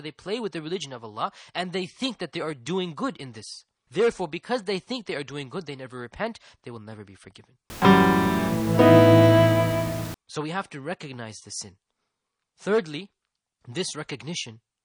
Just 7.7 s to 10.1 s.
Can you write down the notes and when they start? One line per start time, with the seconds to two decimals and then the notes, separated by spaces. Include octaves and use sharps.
7.82 F#2 A2 E3 G3
8.79 B3 D#4 E4